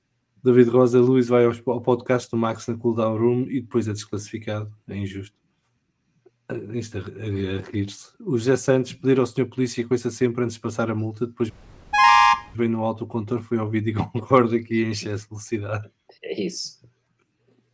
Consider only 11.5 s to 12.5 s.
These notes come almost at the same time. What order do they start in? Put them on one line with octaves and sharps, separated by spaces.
G#5 C6 A#5 D6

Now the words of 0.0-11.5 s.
David Rosa, Luís vai ao podcast do Max na Cooldown Room e depois é desclassificado. É injusto. Isto a, a, a rir-se. O José Santos pedir ao senhor polícia coisa sempre antes de passar a multa, depois